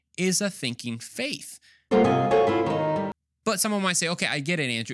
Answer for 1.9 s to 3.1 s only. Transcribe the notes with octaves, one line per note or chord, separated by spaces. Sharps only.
G3 A#3 F4 F#4 A4 C5
C3 F4 D#5 G#5
F#4 A4 C5 C#5 F5 G#5
E4 F4 B4
D#3 D#4
G3